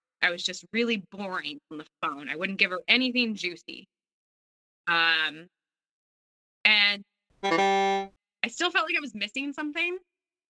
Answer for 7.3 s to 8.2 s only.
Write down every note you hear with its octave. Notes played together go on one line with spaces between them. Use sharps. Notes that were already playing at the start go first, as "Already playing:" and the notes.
G3
E3
G3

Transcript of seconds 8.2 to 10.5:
I still felt like I was missing something.